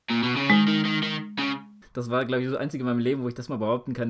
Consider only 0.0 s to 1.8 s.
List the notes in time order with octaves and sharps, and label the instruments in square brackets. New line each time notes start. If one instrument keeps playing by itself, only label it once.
[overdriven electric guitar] A#2
B2
C#3
[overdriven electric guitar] D#3 [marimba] G#3
[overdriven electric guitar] D#3
D#3
D#3
C#3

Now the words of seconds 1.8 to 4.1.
Das war, glaube ich, das einzige in meinem Leben, wo ich das mal behaupten kann.